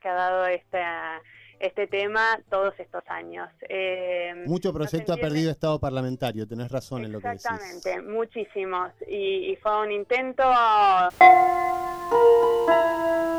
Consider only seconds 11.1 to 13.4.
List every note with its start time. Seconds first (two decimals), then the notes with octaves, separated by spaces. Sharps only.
11.21 F4 F#5
12.11 A#4 A5 B5
12.43 B5
12.68 E4 A#5